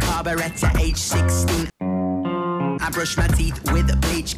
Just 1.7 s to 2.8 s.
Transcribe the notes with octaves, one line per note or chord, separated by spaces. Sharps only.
F#2
F3
C#3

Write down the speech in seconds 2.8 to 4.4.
I brush my teeth with bleach